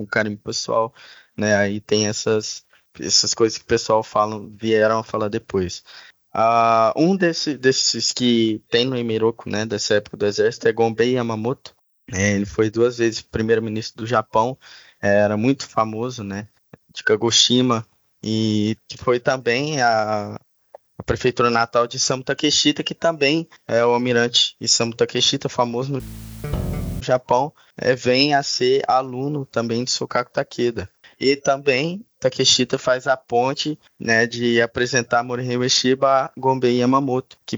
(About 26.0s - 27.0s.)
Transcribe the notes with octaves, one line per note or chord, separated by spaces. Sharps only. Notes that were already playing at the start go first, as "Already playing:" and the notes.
Already playing: A1 A2
D3
F#1 E2 B2 E3
D3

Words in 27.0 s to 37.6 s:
Japão, é, vem a ser aluno também de Sokaku Takeda. E também Takeshita faz a ponte né, de apresentar Morihei Ueshiba a Gonbei Yamamoto, que